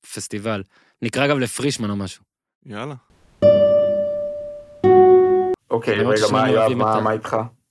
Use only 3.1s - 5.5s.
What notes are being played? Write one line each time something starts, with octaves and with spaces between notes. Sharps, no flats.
D5
F#4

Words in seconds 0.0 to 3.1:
פסטיבל. נקרא גם לפרישמן או משהו. יאללה.